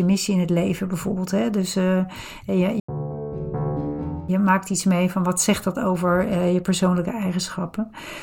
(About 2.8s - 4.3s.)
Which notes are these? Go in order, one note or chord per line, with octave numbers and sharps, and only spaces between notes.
D2
A3
E1
D2
D3
E2